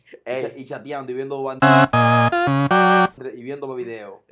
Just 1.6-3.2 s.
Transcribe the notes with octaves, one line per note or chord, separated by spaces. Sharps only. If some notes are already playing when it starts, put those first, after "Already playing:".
C#3 C4 E5 F#5 G#5
A#2 D#5 G#5
F4
C#3
F#3 D5 G5